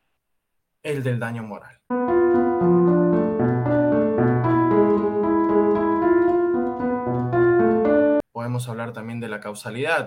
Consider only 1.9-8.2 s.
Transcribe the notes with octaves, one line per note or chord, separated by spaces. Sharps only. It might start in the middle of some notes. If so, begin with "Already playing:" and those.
Already playing: B3
F4
B3
F3
D4
A3
B2
D4
A3
B2
E4
G#3
G#3
E4
G#3
E4
F4
F4
B3
B3
B2
F4
A3
D4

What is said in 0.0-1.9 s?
el del daño moral.